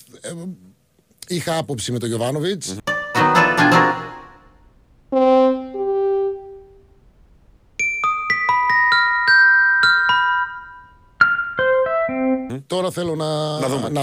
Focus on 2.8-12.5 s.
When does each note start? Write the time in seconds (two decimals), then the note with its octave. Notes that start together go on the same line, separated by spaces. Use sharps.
2.87 D5
3.15 D#3 F#3 B3 D#4 F#4 B4
3.35 E4 F4 A4 B4 D5 E5
3.57 B2 D4 F4 G5 G#5
3.72 C4 D4 F4 F#4 G#4 A#4
5.13 C4
5.75 G4
7.80 D7
8.04 D#6
8.30 B6
8.49 B5
8.70 A#6
8.92 F6
9.28 G6
9.83 F6
10.09 B5
11.21 F6
11.59 C5
11.86 E5
12.09 C4